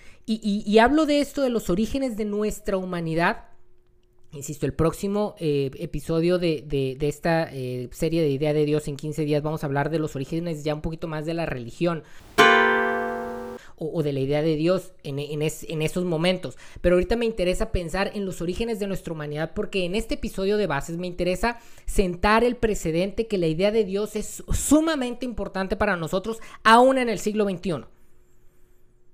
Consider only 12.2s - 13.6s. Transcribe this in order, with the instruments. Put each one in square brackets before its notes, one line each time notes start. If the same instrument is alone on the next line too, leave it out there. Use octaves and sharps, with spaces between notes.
[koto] A#3 F4 G4 A4 B4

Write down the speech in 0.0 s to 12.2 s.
Y, hablo de esto, de los orígenes de nuestra humanidad, Insisto, el próximo eh, episodio de, esta eh, serie de Idea de Dios en 15 días vamos a hablar de los orígenes ya un poquito más de la religión